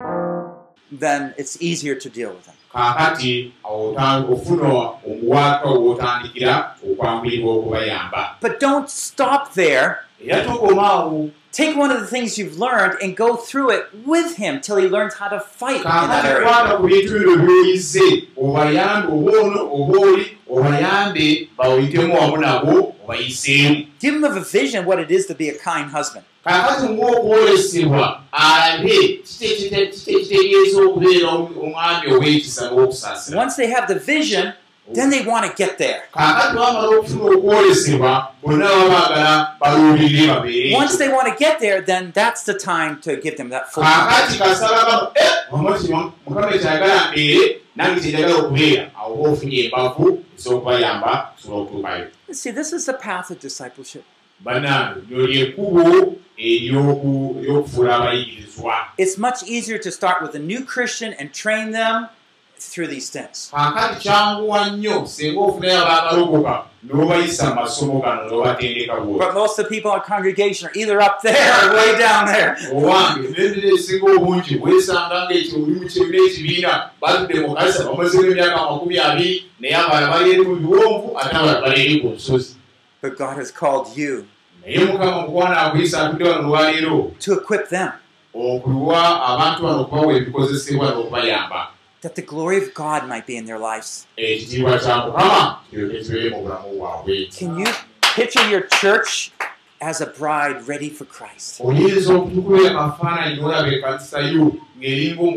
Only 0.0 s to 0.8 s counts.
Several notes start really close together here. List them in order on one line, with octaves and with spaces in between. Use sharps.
B3 D#3 F3 A#3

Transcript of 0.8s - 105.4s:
then it's easier to deal with them. Kaakati awo ofuna omuwaaka w'otandikira okwanguyibwa okubayamba But don't stop there. era tokomaawo Take one of the things you've learned and go through it with him till he learns how to fight in that kaakati area. kwata ku bintu bino byoyize obayambe oba ono oba oli obayambe bawuyitemu wamu nabo obayiseemu Give him a vision what it is to be a kind husband. Kaakati ngaokwolesebwa alabe kitegeeza okubeera omwami ow'ekisa n'okusaasira Once they have the vision, then they want to get there. kaakati bamala okufuna okwolesebwa bonna baba baagala baluubirire babeere Once they want to get there, then that's the time to give them that full. kaakati kasaba omoti mukama ekyagala mbeere nange kyenjagala okubeera awo ofunye embavu ez'okubayamba osobola okutuukayo See, this is the path of discipleship. Bannange lyo lyekkubo ery'oku- ery'okufuula abayigirizwa It's much easier to start with a new Christian and train them through these things. kaakati kyanguwa nnyo singa ofunayo abaagalogoka n'obayisa mu masomo gano n'obatendeka bwoti But most of the people in our congregation are either up there or way down there. owange nebira esinga obungi weesanga ngaekyo oli mu kibiina ekibiina batudde mu kanisa bamazemu emyaka makumi abiri naye abala bali eri mu biwonvu ate abala bali eri ku nsozi But God has called you naye mukama mukwana akuyisa atudde wano lwaleero to equip them okuwa abantu bano okubawa ebikozesebwa n'okubayamba that the glory of God might be in their lives. Can you picture your church as a bride ready for Christ?